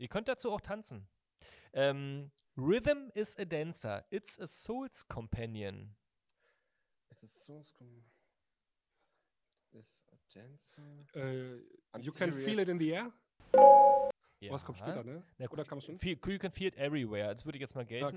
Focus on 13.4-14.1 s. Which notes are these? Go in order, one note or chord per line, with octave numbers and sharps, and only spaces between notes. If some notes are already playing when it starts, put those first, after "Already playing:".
C5 C#5 G#5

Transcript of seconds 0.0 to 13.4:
Ihr könnt dazu auch tanzen. Ähm, Rhythm is a dancer. It's a soul's companion. It's a soul's companion. Is a dancer. Uh, you serious. can feel it in the air?